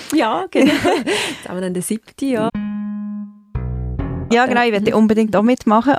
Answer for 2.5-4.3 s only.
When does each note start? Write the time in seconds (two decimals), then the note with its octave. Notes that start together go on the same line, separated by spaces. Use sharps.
2.55 G#3
3.54 B1
3.99 E1 F2 C3 C#4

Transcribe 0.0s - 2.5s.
Ja, genau. Jetzt haben wir dann den siebten, ja.